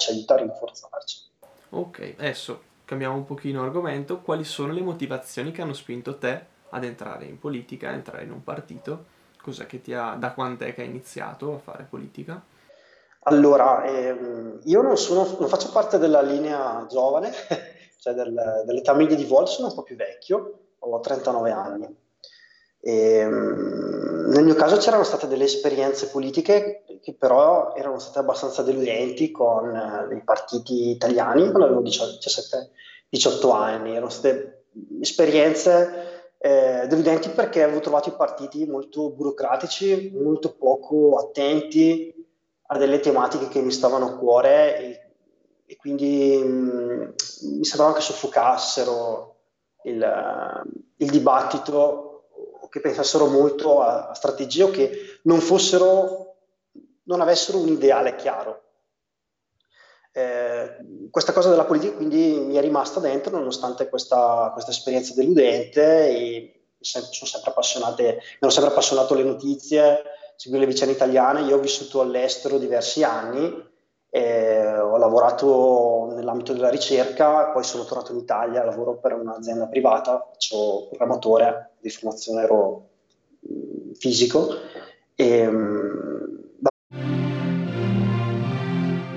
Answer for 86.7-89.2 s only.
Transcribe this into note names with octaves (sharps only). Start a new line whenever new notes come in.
C3 F3 D4
A#2 G3 F4
F4
C3 F3 G4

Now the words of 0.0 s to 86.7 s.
ci aiuta a rinforzarci. Ok, adesso cambiamo un pochino argomento. Quali sono le motivazioni che hanno spinto te ad entrare in politica, a entrare in un partito? Cos'è che ti ha, da quant'è che hai iniziato a fare politica? Allora, ehm, io non, sono, non, faccio parte della linea giovane, cioè del, dell'età media di Volt, sono un po' più vecchio, ho 39 anni. E, ehm, nel mio caso c'erano state delle esperienze politiche che però erano state abbastanza deludenti con eh, i partiti italiani quando avevo 17-18 anni, erano state esperienze eh, deludenti perché avevo trovato i partiti molto burocratici, molto poco attenti a delle tematiche che mi stavano a cuore e, e quindi mh, mm, mi sembrava che soffocassero il, il dibattito che pensassero molto a, a strategie o che non fossero, non avessero un ideale chiaro. Eh, questa cosa della politica quindi mi è rimasta dentro nonostante questa, questa esperienza deludente e sono sempre appassionate, mi hanno sempre appassionato le notizie, seguire le vicende italiane. Io ho vissuto all'estero diversi anni, eh, ho lavorato nell'ambito della ricerca, poi sono tornato in Italia, lavoro per un'azienda privata, faccio programmatore di formazione ero fisico. E la